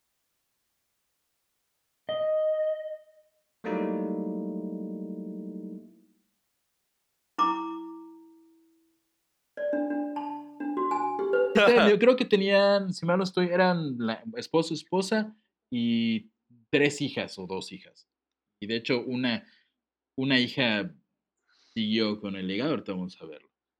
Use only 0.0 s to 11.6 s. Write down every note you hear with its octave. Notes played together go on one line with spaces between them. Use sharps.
D#5
F#3 G3 A3 A#3 D#4 E4
E4 A#5 D6
D5
D4
D4
A5
D4
F#4
G#5
G4
B4